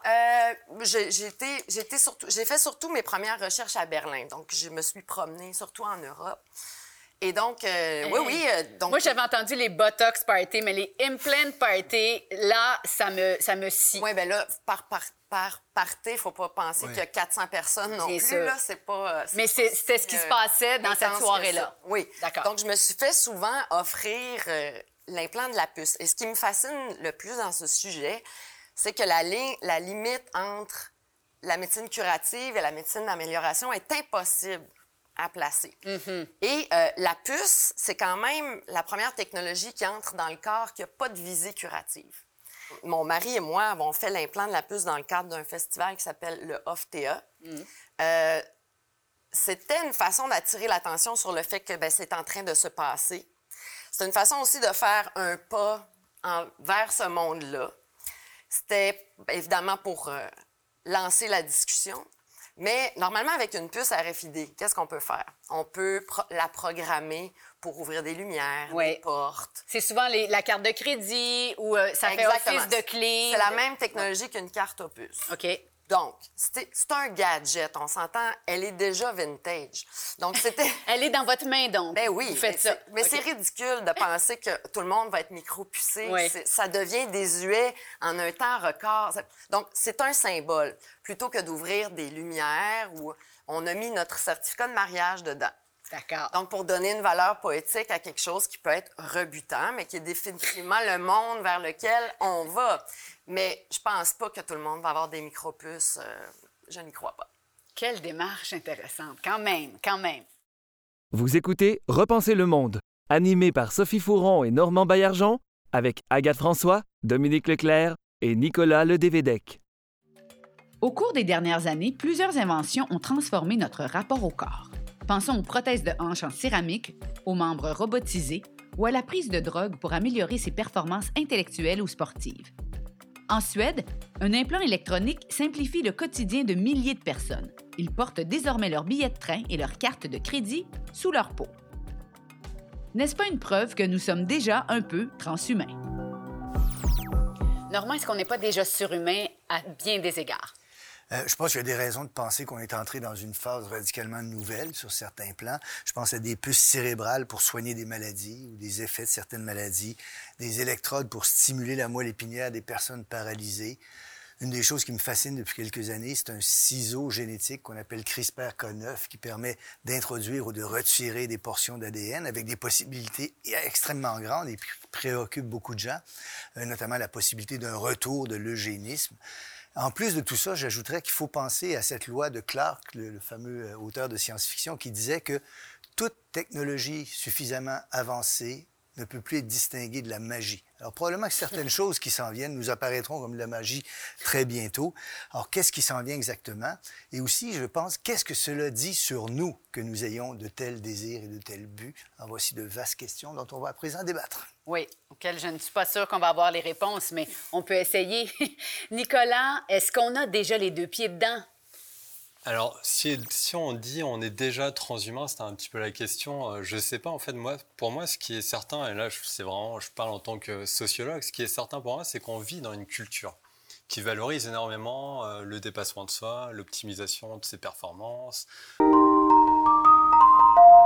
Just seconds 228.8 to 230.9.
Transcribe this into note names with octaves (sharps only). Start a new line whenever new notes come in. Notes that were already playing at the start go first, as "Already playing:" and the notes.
Already playing: D#4 G4 A#4
C6
A#5
A#5
D6
D#6
A#5
C6
A#5
F5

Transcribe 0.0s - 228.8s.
Euh, j'ai fait surtout mes premières recherches à Berlin. Donc, je me suis promenée surtout en Europe. Et donc, euh, oui, oui. Euh, donc... Moi, j'avais entendu les Botox party, mais les implant party, là, ça me, ça me scie. Oui, bien là, par, par, par party, il faut pas penser qu'il y a 400 personnes non plus. Là, c'est pas. Euh, mais c'était ce qui se passait dans cette soirée-là. Oui. D'accord. Donc, je me suis fait souvent offrir l'implant de la puce. Et ce qui me fascine le plus dans ce sujet, c'est que la, la limite entre la médecine curative et la médecine d'amélioration est impossible à placer. Mm-hmm. Et euh, la puce, c'est quand même la première technologie qui entre dans le corps qui n'a pas de visée curative. Mon mari et moi avons fait l'implant de la puce dans le cadre d'un festival qui s'appelle le OFTA. Mm. Euh, c'était une façon d'attirer l'attention sur le fait que ben, c'est en train de se passer. C'est une façon aussi de faire un pas vers ce monde-là. C'était évidemment pour euh, lancer la discussion, mais normalement, avec une puce RFID, qu'est-ce qu'on peut faire? On peut la programmer pour ouvrir des lumières, des portes. C'est souvent la carte de crédit ou euh, ça fait office de clé. C'est la même technologie qu'une carte puces. OK. Donc, c'est un gadget, on s'entend, elle est déjà vintage. Donc, c'était... elle est dans votre main, donc. Ben oui. Vous faites ça. Mais c'est ridicule de penser que tout le monde va être micro-pucé. Ça devient désuet en un temps record. Donc, c'est un symbole. Plutôt que d'ouvrir des lumières où on a mis notre certificat de mariage dedans. D'accord. Donc, pour donner une valeur poétique à quelque chose qui peut être rebutant, mais qui est définitivement le monde vers lequel on va. Mais je pense pas que tout le monde va avoir des micropuces. Euh, je n'y crois pas. Quelle démarche intéressante. Quand même, quand même. Vous écoutez Repenser le monde, animé par Sophie Fouron et Normand Baillargeon, avec Agathe François, Dominique Leclerc et Nicolas Ledévédec. Au cours des dernières années, plusieurs inventions ont transformé notre rapport au corps. Pensons aux prothèses de hanche en céramique, aux membres robotisés ou à la prise de drogue pour améliorer ses performances intellectuelles ou sportives. En Suède, un implant électronique simplifie le quotidien de milliers de personnes. Ils portent désormais leur billet de train et leur carte de crédit sous leur peau. N'est-ce pas une preuve que nous sommes déjà un peu transhumains? Normand, est-ce qu'on n'est pas déjà surhumain à bien des égards? Euh, je pense qu'il y a des raisons de penser qu'on est entré dans une phase radicalement nouvelle sur certains plans. Je pense à des puces cérébrales pour soigner des maladies ou des effets de certaines maladies, des électrodes pour stimuler la moelle épinière des personnes paralysées. Une des choses qui me fascine depuis quelques années, c'est un ciseau génétique qu'on appelle CRISPR-Cas9 qui permet d'introduire ou de retirer des portions d'ADN avec des possibilités extrêmement grandes et qui préoccupent beaucoup de gens, euh, notamment la possibilité d'un retour de l'eugénisme. En plus de tout ça, j'ajouterais qu'il faut penser à cette loi de Clark, le, fameux euh, auteur de science-fiction, qui disait que toute technologie suffisamment avancée ne peut plus être distinguée de la magie. Alors probablement que certaines choses qui s'en viennent nous apparaîtront comme de la magie très bientôt. Alors qu'est-ce qui s'en vient exactement? Et aussi, je pense, qu'est-ce que cela dit sur nous que nous ayons de tels désirs et de tels buts? Alors voici de vastes questions dont on va à présent débattre. Oui, auxquelles je ne suis pas sûre qu'on va avoir les réponses, mais on peut essayer. Nicolas, est-ce qu'on a déjà les deux pieds dedans? Alors, si, on dit on est déjà transhumain, c'est un petit peu la question. Euh, je ne sais pas, en fait, moi, pour moi, ce qui est certain, et là, c'est vraiment, je parle en tant que sociologue, ce qui est certain pour moi, c'est qu'on vit dans une culture qui valorise énormément euh, le dépassement de soi, l'optimisation de ses performances,